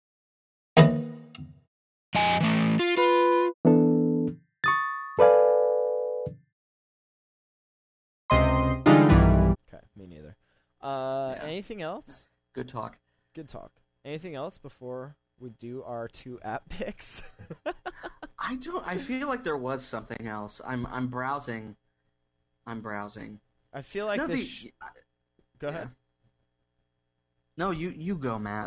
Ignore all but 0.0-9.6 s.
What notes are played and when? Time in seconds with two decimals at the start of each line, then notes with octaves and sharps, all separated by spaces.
0.77 D#2 E3 B4 D#5
2.15 F2 D#5 G#5
2.40 E3 A3
2.79 F4
2.97 F4 B4
3.65 E3 B3 D4 A4
4.64 C#6 D#6 A6
5.19 A4 B4 D5 F5 G#5
8.30 C#2 C3 D#5 C6
8.86 D3 E3 G3 G#3 D#4 F4
9.09 B1 G2 D#3 E3 G3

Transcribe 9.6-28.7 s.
Okay. Me neither. Uh, Yeah. anything else? Good talk. Good talk. Anything else before we do our two app picks? I don't. I feel like there was something else. I'm I'm browsing. I'm browsing. I feel like no, this. the, sh- Go ahead. no, you you go, Matt.